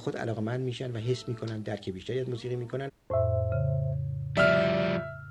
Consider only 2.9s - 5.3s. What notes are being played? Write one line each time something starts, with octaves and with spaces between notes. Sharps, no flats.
F2 A2 C5 E5
C#3
F3 G3 D5 E5 F6